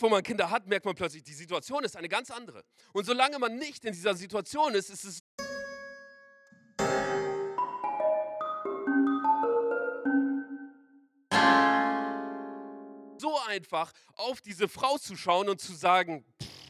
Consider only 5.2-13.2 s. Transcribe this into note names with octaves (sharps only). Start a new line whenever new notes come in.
C#5
C3 D#3 C#4
B5
G#5
D#5
D#6
G4
C#4
D#6
A5
A#4
B4
C#4
G#3 A3 C#4 F4 G4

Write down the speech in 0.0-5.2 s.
wo man Kinder hat, merkt man plötzlich, die Situation ist eine ganz andere. Und solange man nicht in dieser Situation ist, ist es